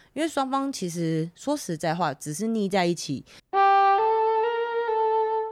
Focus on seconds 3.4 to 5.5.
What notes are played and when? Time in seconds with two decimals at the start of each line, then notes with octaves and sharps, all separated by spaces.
3.54 G4
3.98 A4
4.43 A#4
4.88 A4